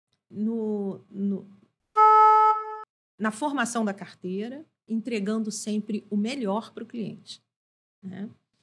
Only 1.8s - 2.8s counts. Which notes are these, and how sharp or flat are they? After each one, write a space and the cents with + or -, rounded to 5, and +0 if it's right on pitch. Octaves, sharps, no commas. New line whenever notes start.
A4 -30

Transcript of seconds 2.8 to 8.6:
na formação da carteira, entregando sempre o melhor para o cliente. Né?